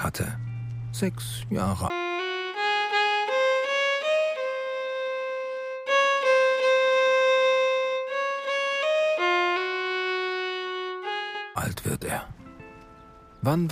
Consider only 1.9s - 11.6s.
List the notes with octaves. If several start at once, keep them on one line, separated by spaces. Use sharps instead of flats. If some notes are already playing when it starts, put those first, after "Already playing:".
Already playing: F4
F#4
G#4
G#4
C5
C#5
D#5
C5
C#5
C5
C5
C#5
C#5
D#5
F4
F#4
G#4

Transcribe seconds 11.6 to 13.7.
alt wird er. Wann